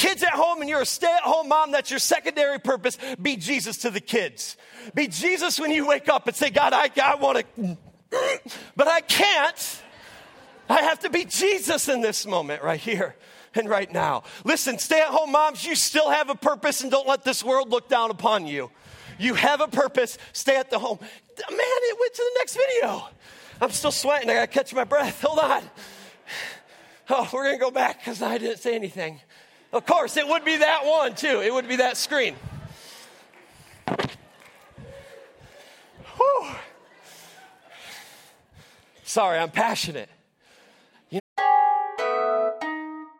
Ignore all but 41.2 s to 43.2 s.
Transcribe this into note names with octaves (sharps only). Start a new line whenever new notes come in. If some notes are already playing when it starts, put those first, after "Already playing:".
G4 G#4 C#5
A3 B3 E5 G6
D#4